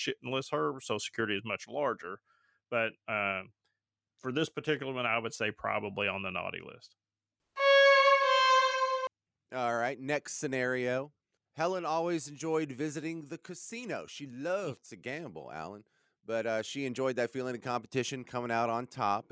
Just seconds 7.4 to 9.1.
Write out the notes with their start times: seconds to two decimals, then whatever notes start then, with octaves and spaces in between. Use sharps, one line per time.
7.59 C#5
8.23 C5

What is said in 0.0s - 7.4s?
she, unless her Social Security is much larger. But uh, for this particular one, I would say probably on the naughty list.